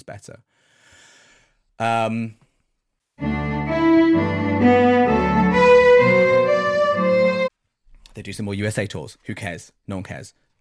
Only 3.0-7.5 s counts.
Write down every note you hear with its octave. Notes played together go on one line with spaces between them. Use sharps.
D2 D3 A3 D4
E4
G2 E3 A3 D4
B3
D2 D3 F#3 A3 A4
B4
B2 F#3 B3 C5
D5
A2 F#3 A3 C5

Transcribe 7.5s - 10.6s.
they do some more USA tours. Who cares? No one cares.